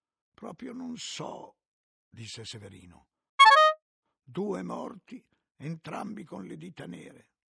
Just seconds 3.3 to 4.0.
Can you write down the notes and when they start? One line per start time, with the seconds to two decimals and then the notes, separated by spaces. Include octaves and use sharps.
3.40 C#6
3.45 A5
3.50 C#5
3.56 D#5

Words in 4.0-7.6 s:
Due morti, entrambi con le dita nere.